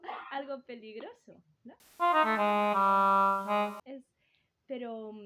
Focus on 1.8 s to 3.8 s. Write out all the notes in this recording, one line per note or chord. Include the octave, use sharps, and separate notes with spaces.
F4
D#4
A3
G#3
G3
G#3